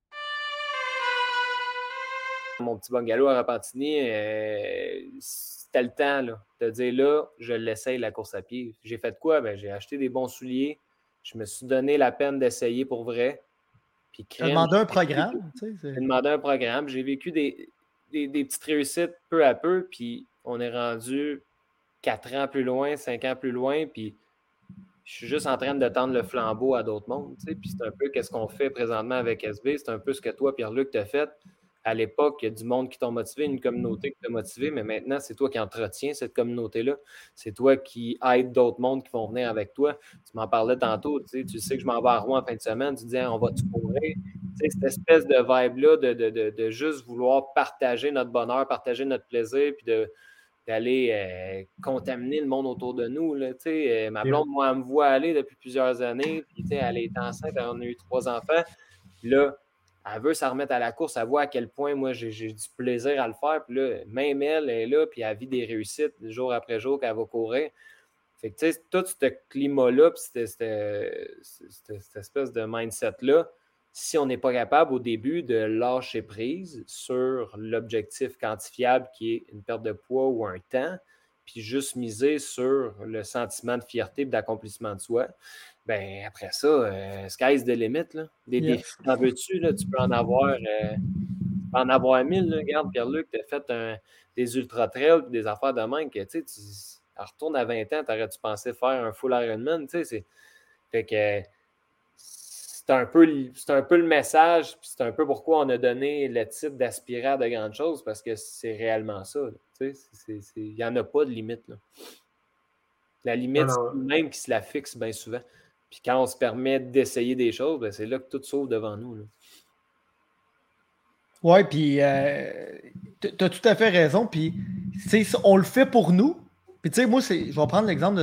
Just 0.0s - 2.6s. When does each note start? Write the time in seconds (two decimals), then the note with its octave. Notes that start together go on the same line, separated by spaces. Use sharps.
0.14 D5
0.73 C5
1.01 B4
1.31 B4
1.61 B4
1.90 C5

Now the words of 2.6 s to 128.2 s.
mon petit bungalow à Rapantini. Euh, c'était le temps là, de dire là, je l'essaye la course à pied. J'ai fait quoi? Ben, j'ai acheté des bons souliers. Je me suis donné la peine d'essayer pour vrai. Puis demandé un programme. J'ai demandé un programme. J'ai vécu des, des, petites réussites peu à peu, puis on est rendu quatre ans plus loin, cinq ans plus loin, puis je suis juste en train de tendre le flambeau à d'autres mondes. Puis c'est un peu ce qu'on fait présentement avec SB, c'est un peu ce que toi, Pierre-Luc, t'as fait. À l'époque, il y a du monde qui t'a motivé, une communauté qui t'a motivé, mais maintenant, c'est toi qui entretiens cette communauté-là. C'est toi qui aide d'autres mondes qui vont venir avec toi. Tu m'en parlais tantôt, tu sais, tu sais que je m'en vais à Rouen en fin de semaine, tu dis on va te courir? Cette espèce de vibe-là de, juste vouloir partager notre bonheur, partager notre plaisir, puis d'aller euh, contaminer le monde autour de nous. Là, euh, ma blonde, moi, elle me voit aller depuis plusieurs années, puis elle est enceinte, elle en a eu trois enfants. là, elle veut s'en remettre à la course, elle voit à quel point moi j'ai du plaisir à le faire. Puis là, même elle est là, puis elle vit des réussites jour après jour qu'elle va courir. Fait que, tu sais, tout ce climat-là, puis cette espèce de mindset-là, si on n'est pas capable au début de lâcher prise sur l'objectif quantifiable qui est une perte de poids ou un temps, puis juste miser sur le sentiment de fierté et d'accomplissement de soi, ben après ça, euh, sky's the limit. Là. Des défis, en veux-tu? Tu peux en avoir, euh, en avoir mille. Regarde, Pierre-Luc, tu as fait des ultra-trails des affaires de même que tu retournes à 20 ans, t'aurais-tu pensé faire un full Ironman? Fait que c'est un, peu, un peu le message, puis c'est un peu pourquoi on a donné le titre d'aspirer à de grandes choses, parce que c'est réellement ça. Il n'y en a pas de limite. Là. La limite, c'est même qui se la fixe bien souvent. Puis quand on se permet d'essayer des choses, ben, c'est là que tout s'ouvre devant nous. Oui, puis euh, tu as tout à fait raison. Puis on le fait pour nous, Puis tu sais, moi, je vais prendre l'exemple de